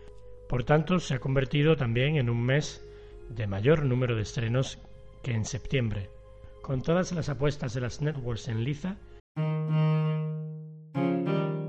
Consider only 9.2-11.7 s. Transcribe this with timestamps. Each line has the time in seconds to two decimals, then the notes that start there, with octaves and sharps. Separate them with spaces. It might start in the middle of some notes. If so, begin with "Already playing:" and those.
9.37 D#3
9.69 D#3
10.94 C#3 F3
11.26 D#3 G3